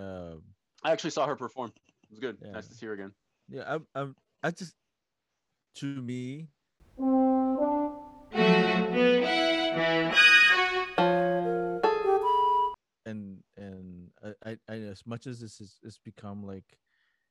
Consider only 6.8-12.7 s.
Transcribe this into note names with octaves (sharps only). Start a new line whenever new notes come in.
C4
D4
F3 F#3 A3 F#4
B3
E4 F#5
E3 E4
D#6 F#6 G#6 A#6
F#4
F3 C#5
A#4
G#4 A4
G4
B5